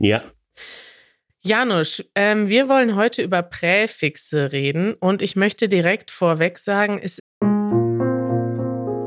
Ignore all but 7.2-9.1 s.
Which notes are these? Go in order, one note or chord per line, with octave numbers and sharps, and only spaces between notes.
G#3
A#2
C4
A#2
C4
G#4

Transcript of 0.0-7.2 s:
Ja. Janusz, ähm, wir wollen heute über Präfixe reden und ich möchte direkt vorweg sagen, es